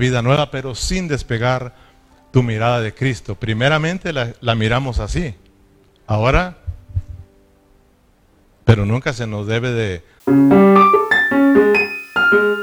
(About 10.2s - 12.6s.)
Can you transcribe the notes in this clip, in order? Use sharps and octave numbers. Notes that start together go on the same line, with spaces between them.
C#3
G3
D6
A4
A6
C#4
G#3
D#7
F6
G#3